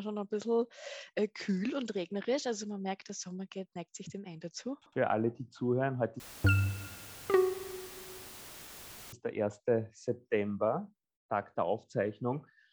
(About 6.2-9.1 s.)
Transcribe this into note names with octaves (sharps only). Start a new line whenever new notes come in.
G2 F6 E7
F#4 G4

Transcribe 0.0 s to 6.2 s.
schon ein bisschen äh, kühl und regnerisch. Also man merkt, der Sommer geht, neigt sich dem Ende zu. Für alle, die zuhören, heute